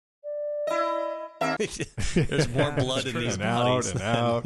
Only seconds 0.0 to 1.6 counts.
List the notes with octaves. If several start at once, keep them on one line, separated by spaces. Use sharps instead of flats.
D5
E4 D#5
D#2 A#3 C4 E5